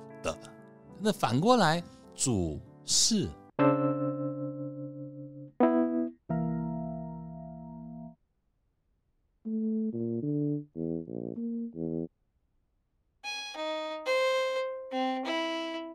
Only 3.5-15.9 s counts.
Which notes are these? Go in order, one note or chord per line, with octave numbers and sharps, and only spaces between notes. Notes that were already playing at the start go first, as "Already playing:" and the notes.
C#3 D4 C5 E6
B3 E4
C2 E3 A#3 E5 F5 A#5
A3
A#2
D3
E2
A#1
A#3
E2
G#5
D#4
C5
C4
E4